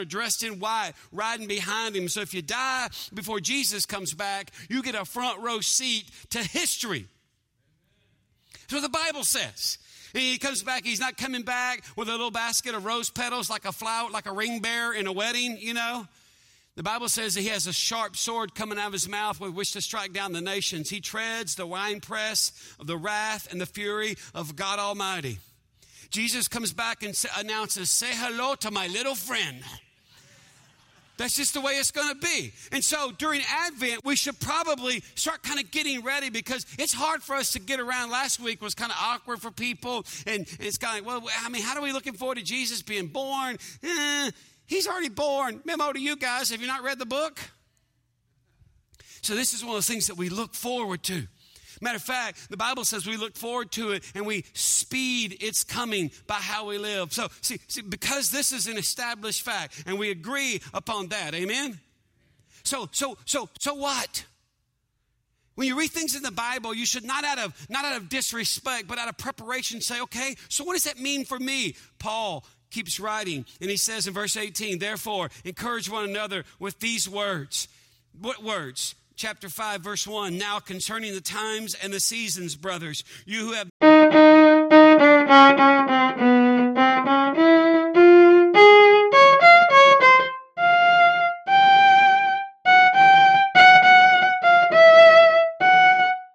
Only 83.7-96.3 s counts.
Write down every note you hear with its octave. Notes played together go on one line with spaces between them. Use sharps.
D#4
D#4
D#4
D4
C#4
C#4
C4
B3
C4
C#4
E4
F4
G#4
C#5
F5
C#5
C5
F5
G5
F#5
G5
F#5
F#5
F5
E5
F#5